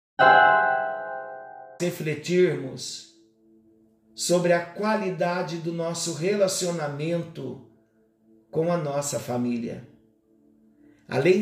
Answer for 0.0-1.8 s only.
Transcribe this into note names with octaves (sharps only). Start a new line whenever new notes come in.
G#4 C5 E5 F#5 G5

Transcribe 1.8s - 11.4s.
refletirmos sobre a qualidade do nosso relacionamento com a nossa família. Além